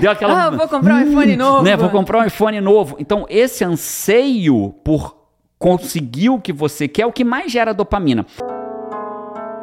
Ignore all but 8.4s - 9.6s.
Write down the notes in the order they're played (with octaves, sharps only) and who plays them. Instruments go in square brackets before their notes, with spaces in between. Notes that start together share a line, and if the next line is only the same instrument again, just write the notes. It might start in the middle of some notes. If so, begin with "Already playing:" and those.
Already playing: [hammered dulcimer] F#2 C#3 B3
A3
G#3
A3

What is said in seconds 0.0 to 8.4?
Deu aquela... Ah, vou comprar um iPhone hum, novo. Né? Vou comprar um iPhone novo. Então, esse anseio por conseguir o que você quer, é o que mais gera dopamina.